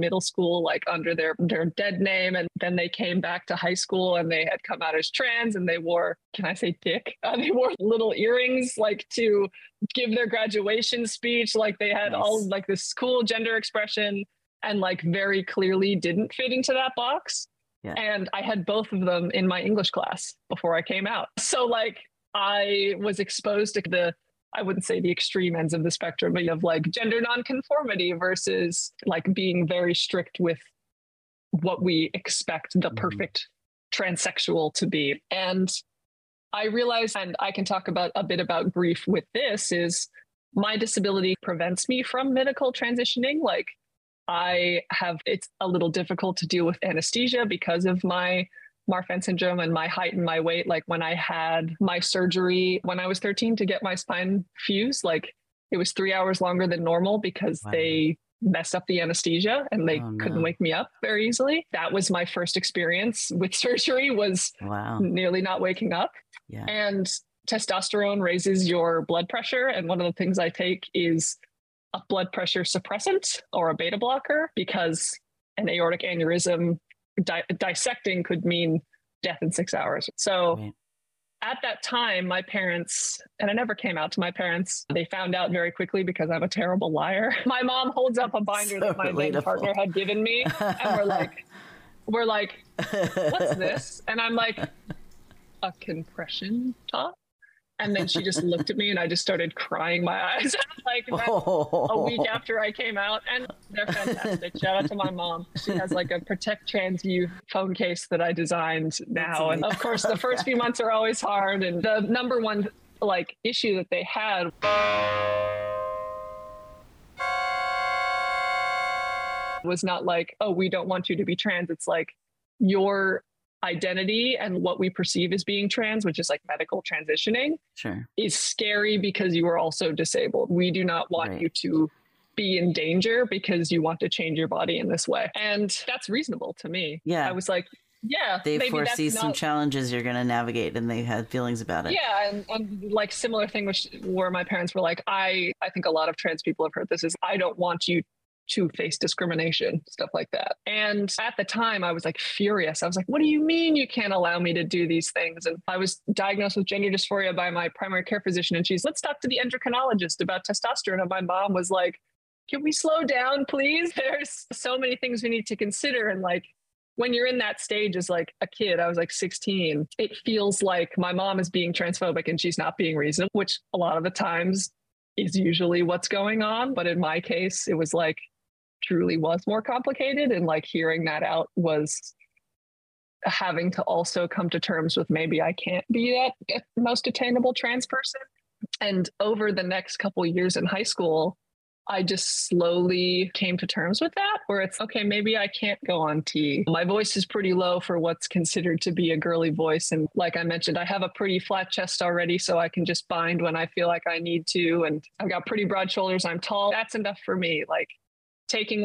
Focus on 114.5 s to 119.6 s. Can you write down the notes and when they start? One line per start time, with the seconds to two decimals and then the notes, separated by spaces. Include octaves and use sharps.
114.64 C5 D#5
117.19 C5 C#5 F5 F#5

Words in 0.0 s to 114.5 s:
middle school, like under their their dead name, and then they came back to high school and they had come out as trans, and they wore, can I say, dick? Uh, they wore little earrings, like to give their graduation speech. Like they had nice. all like this cool gender expression. and like very clearly didn't fit into that box. Yeah. And I had both of them in my English class before I came out. So like I was exposed to the I wouldn't say the extreme ends of the spectrum, but of like gender nonconformity versus like being very strict with what we expect the mm-hmm. perfect transsexual to be. And I realize, and I can talk about a bit about grief with this, is my disability prevents me from medical transitioning. Like I have, it's a little difficult to deal with anesthesia because of my Marfan syndrome and my height and my weight. Like when I had my surgery when I was 13 to get my spine fused, like it was three hours longer than normal because wow. they messed up the anesthesia and they oh, couldn't wake me up very easily. That was my first experience with surgery was wow. nearly not waking up. Yeah. And testosterone raises your blood pressure. And one of the things I take is a blood pressure suppressant or a beta blocker because an aortic aneurysm di- dissecting could mean death in six hours. So right. at that time, my parents, and I never came out to my parents, they found out very quickly because I'm a terrible liar. My mom holds up a binder so that my then partner had given me, and we're like, we're like, what's this? And I'm like, a compression top. And then she just looked at me and I just started crying my eyes out like oh. a week after I came out. And they're fantastic. Shout out to my mom. She has like a Protect Trans Youth phone case that I designed now. And of course, the first few months are always hard. And the number one like issue that they had